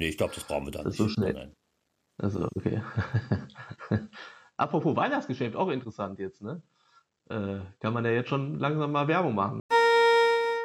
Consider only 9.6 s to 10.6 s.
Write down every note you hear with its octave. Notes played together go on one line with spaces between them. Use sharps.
A#4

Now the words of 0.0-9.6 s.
Nee, ich glaube, das brauchen wir dann das nicht. Ist so schnell. Nein. Also, okay. Apropos Weihnachtsgeschäft, auch interessant jetzt, ne? Äh, kann man ja jetzt schon langsam mal Werbung machen.